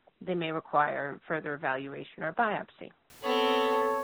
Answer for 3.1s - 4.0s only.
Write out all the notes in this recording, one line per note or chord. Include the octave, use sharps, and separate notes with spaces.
B3 C4 A4 C#5